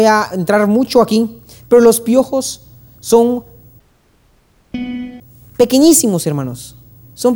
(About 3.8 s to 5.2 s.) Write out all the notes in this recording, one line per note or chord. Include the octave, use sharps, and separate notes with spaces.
B3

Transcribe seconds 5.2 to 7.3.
pequeñísimos, hermanos. Son